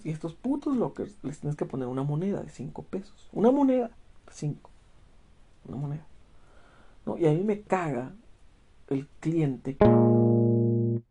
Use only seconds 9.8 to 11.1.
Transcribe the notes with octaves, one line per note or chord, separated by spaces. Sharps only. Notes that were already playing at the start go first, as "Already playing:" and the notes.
A#2 G#3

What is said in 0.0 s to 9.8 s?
y estos putos lockers les tienes que poner una moneda de 5 pesos. Una moneda de 5. Una moneda. ¿No? Y a mí me caga el cliente